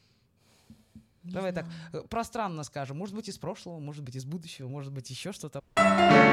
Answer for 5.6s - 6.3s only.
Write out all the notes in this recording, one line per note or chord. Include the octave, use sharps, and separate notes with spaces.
G2 E5
F4 F5
D3 A3 C#4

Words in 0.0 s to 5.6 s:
Давай так э, пространно скажем. Может быть, из прошлого, может быть, из будущего, может быть, еще что-то.